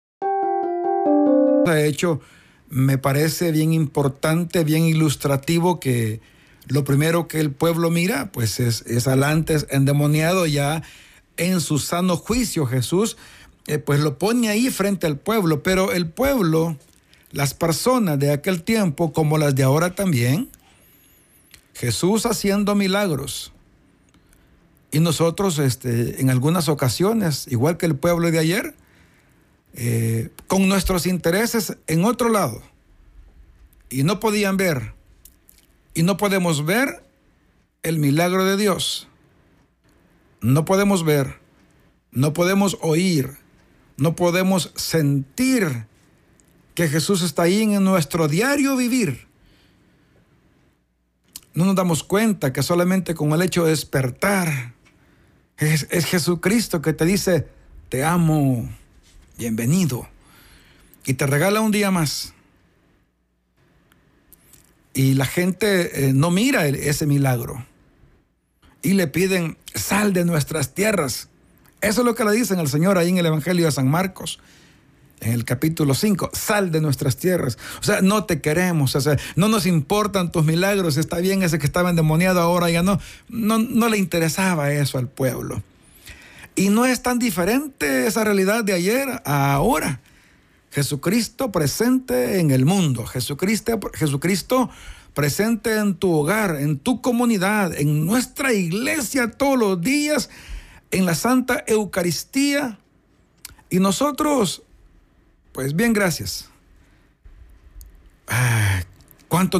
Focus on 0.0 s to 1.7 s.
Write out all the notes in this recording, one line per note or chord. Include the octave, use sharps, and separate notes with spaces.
G4 G5
F4 F5
F4 F5
G4 G5
D4 D5
C4 C5
D4 D5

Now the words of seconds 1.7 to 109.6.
ha hecho, me parece bien importante, bien ilustrativo que lo primero que el pueblo mira, pues es, es al antes endemoniado ya en su sano juicio. Jesús, eh, pues lo pone ahí frente al pueblo, pero el pueblo, las personas de aquel tiempo, como las de ahora también, Jesús haciendo milagros. Y nosotros, este, en algunas ocasiones, igual que el pueblo de ayer, eh, con nuestros intereses en otro lado. Y no podían ver y no podemos ver el milagro de Dios. No podemos ver, no podemos oír, no podemos sentir que Jesús está ahí en nuestro diario vivir. No nos damos cuenta que solamente con el hecho de despertar es, es Jesucristo que te dice, te amo, bienvenido, y te regala un día más y la gente eh, no mira ese milagro. Y le piden, sal de nuestras tierras. Eso es lo que le dicen al Señor ahí en el Evangelio de San Marcos, en el capítulo 5, sal de nuestras tierras. O sea, no te queremos, o sea, no nos importan tus milagros, está bien ese que estaba endemoniado ahora, ya no, no, no le interesaba eso al pueblo. Y no es tan diferente esa realidad de ayer a ahora. Jesucristo presente en el mundo, Jesucristo, Jesucristo presente en tu hogar, en tu comunidad, en nuestra iglesia todos los días, en la Santa Eucaristía. Y nosotros, pues bien, gracias. ¿Cuánto